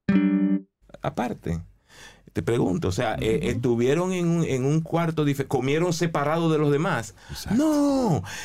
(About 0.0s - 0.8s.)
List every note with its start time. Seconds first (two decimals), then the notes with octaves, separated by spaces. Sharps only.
0.09 G3
0.12 F#3
0.15 D4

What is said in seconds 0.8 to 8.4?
aparte? Te pregunto, o sea, eh, estuvieron en un, en un cuarto, comieron separado de los demás. Exacto. No,